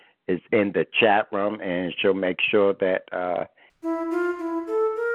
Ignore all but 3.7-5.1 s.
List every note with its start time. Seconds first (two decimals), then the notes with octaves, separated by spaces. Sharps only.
3.83 E4
4.11 F4
4.39 E4
4.67 A4
4.96 A#4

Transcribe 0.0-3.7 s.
is in the chat room and she'll make sure that uh,